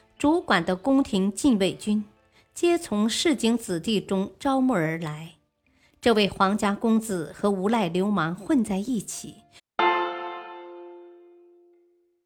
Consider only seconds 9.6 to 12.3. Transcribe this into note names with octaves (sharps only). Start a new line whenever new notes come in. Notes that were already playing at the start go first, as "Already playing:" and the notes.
F4 A4 C5 F#5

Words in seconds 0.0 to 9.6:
主管的宫廷禁卫军，皆从市井子弟中招募而来。这位皇家公子和无赖流氓混在一起，